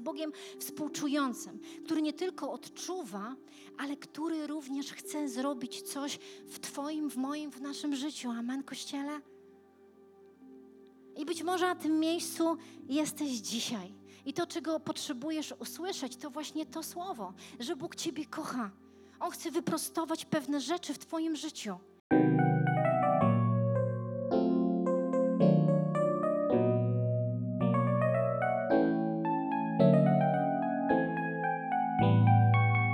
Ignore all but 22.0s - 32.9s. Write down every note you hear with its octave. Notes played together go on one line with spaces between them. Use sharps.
C3 D#3 F#3 B3 G5
F#5
F#5
D#5
E5
D5
A#2 F#3 A#3 C#5
C5
F#3 A3 C4 F4
C5
C5
D#3 F#3 A3 D4 F4 C#5
C#5
D5
D#5
A#2 F#3 B3
B2 F#3 A#3 D5
C#5
D5
D#5
E5
F#5
E3 A3 C#4 E4 G5
A5
G#5
D3 F#3 A#3 C#4 E5
D#5
F#5
G5
F#5
G#5
E3 A3 C4 G#5
G#5
G5
F#5
A2 E3 G3 B3 F#5
G5
C#6
C#6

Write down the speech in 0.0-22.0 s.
Bogiem współczującym, który nie tylko odczuwa, ale który również chce zrobić coś w Twoim, w moim, w naszym życiu. Amen, Kościele? I być może na tym miejscu jesteś dzisiaj. I to, czego potrzebujesz usłyszeć, to właśnie to słowo, że Bóg Ciebie kocha. On chce wyprostować pewne rzeczy w Twoim życiu.